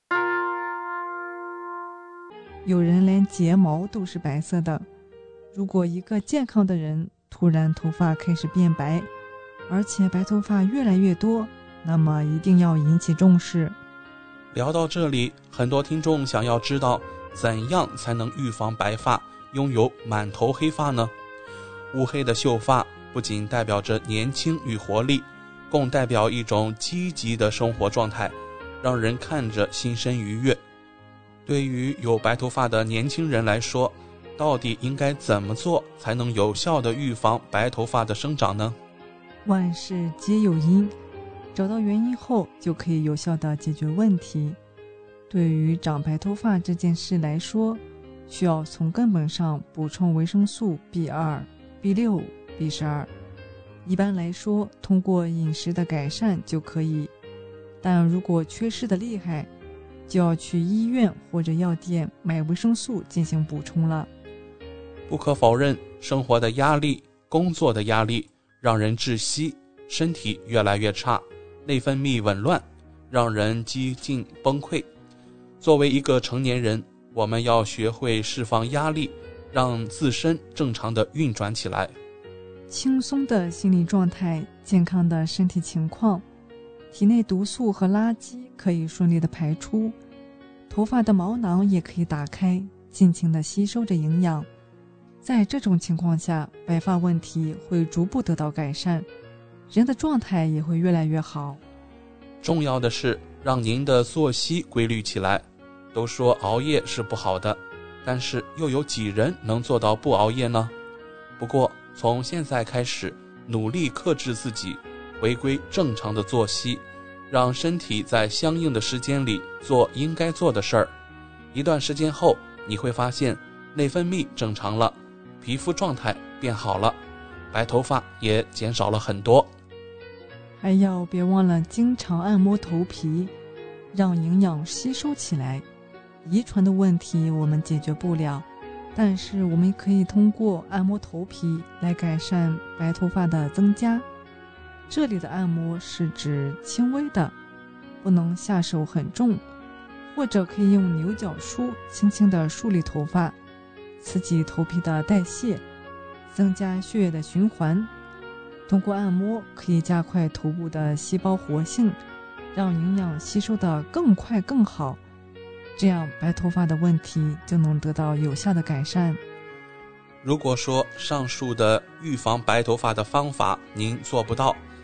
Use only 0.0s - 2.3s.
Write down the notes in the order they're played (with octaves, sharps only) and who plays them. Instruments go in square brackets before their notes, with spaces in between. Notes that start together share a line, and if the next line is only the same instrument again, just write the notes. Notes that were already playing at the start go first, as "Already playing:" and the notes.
[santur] F4 A#4